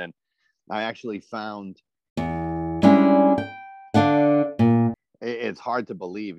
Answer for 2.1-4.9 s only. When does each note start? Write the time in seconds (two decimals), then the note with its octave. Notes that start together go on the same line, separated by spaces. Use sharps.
2.17 E2
2.83 G3 G#3 C#4 D4 E4
3.38 G5
3.94 D3 D4 F5 F#5
4.59 A#2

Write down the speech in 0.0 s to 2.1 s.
And I actually found